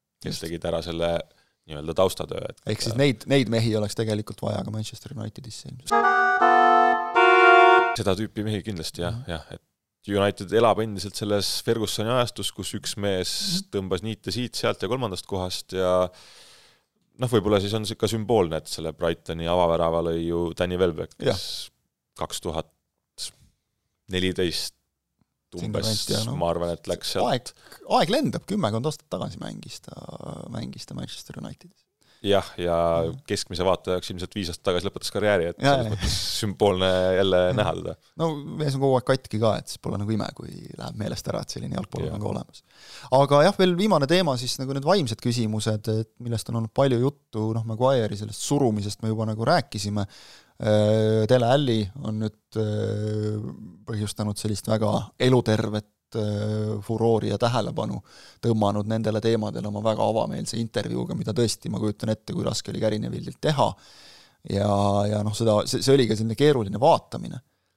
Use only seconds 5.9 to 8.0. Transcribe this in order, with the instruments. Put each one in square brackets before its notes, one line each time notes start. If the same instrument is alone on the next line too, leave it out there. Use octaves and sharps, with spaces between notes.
[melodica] A#3 G#4
G4 F#5
B3 F4 A4
F4 F#4 A#4 F5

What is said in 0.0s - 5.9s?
kes Just. tegid ära selle nii-öelda taustatöö, et ehk siis neid, neid mehi oleks tegelikult vaja ka Manchester Unitedisse ilmselt.